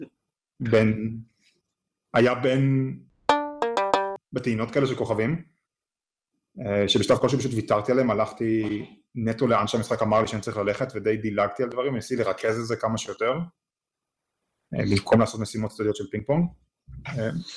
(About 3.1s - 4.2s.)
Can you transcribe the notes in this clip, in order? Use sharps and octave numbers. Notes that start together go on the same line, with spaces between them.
D4
A#3
G3
G3